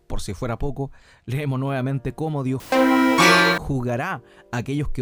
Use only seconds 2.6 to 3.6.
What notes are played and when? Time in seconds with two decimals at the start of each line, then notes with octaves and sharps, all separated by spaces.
2.72 C4 E4 A#4
3.18 F3 C#4 F#4 C#6 D6 B6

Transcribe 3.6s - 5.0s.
juzgará a aquellos que